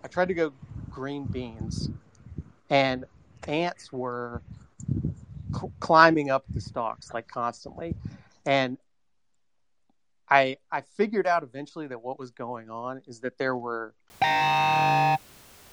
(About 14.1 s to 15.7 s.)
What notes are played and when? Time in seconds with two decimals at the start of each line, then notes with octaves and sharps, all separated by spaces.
14.22 G5 A#5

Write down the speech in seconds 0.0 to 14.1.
I tried to go green beans, and ants were cl- climbing up the stalks like constantly, and I I figured out eventually that what was going on is that there were